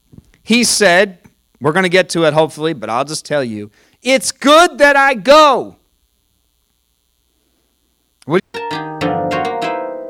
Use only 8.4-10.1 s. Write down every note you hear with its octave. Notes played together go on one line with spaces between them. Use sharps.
A#4 A5
D#3 G4 G#4
E2 G2 D3 F3 D4 D#4
F#4 A#4 C5 C#5 D#5 F5
A#3
D#4 E4 G4 B4 C5 E5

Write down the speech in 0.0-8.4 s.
he said, we're going to get to it hopefully, but I'll just tell you, it's good that I go. What